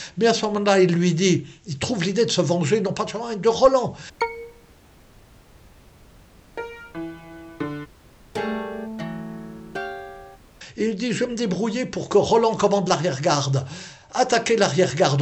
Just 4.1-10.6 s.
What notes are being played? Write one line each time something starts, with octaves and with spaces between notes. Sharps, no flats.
A#4 C#7
A#4
E3
D3
G3 A3 G#4 A#4
E3 F#3
G4 C#5 F5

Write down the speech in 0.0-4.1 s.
Mais à ce moment-là, il lui dit, il trouve l'idée de se venger, non pas de Charlemagne, de Roland.